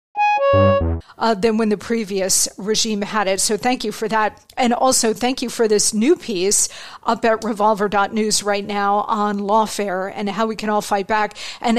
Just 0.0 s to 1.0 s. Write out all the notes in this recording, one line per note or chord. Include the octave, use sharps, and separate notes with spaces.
G#5
C#5
G2
E2